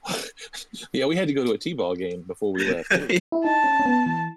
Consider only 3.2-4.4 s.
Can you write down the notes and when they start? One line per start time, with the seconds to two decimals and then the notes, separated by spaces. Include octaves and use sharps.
3.32 E4
3.44 D#4 A5
3.64 C#4
3.80 C#4
3.86 B3
4.06 E3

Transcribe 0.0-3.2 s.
Yeah, we had to go to a T-ball game before we left.